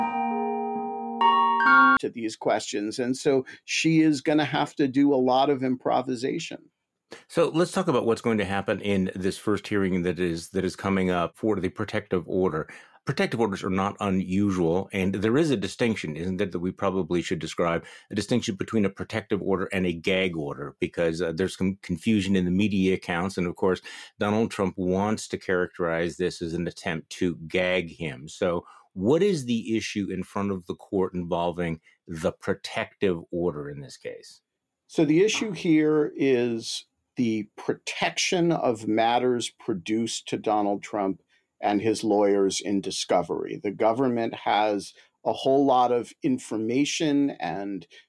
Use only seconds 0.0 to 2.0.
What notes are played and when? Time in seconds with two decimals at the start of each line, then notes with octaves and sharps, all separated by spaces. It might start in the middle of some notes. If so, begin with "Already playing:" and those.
Already playing: A#3 G5 A#5
0.31 G#4
0.75 A#3
1.21 G4 A#5 C#6
1.60 G6
1.66 C4 C#6 F6